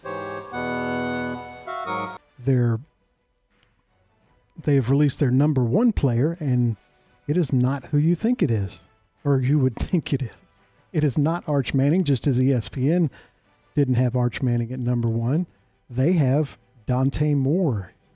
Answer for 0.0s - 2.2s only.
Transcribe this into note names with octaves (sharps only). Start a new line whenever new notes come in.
G#2 E3 G4 C5 C#5
E2 B2 B3 F#5
F#4 E5 F5
G#2 F#3 A#4 C#6 D#6